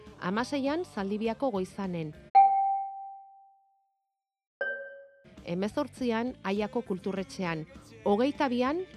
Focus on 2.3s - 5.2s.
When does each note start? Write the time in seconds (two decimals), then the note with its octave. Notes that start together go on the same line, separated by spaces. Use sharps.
2.35 G5
4.61 C#5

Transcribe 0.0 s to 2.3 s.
Amaseian Zaldibiako goizanen,